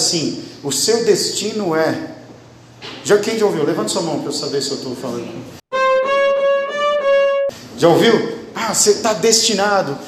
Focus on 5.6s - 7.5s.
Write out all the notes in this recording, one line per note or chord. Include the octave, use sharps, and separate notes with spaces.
C5
C#5
C#5
D5
C#5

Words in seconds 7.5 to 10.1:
Já ouviu? Ah, você está destinado.